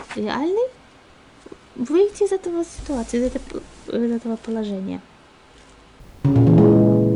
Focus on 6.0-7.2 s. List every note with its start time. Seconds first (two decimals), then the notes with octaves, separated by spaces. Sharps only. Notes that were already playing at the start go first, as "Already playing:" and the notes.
6.25 C#3
6.36 A#2
6.47 E3
6.58 G#3